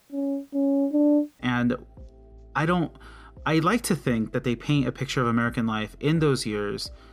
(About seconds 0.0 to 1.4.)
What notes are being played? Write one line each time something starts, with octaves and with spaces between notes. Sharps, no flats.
C#4
C#4
D4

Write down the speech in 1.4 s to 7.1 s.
And I don't I like to think that they paint a picture of American life in those years,